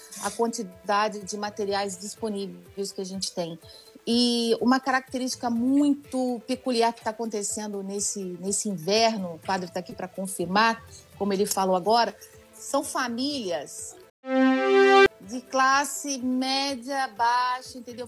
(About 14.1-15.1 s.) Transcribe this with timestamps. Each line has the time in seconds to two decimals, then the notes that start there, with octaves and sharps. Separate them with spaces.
14.23 C4
14.54 G4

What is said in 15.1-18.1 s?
de classe média, baixa, entendeu?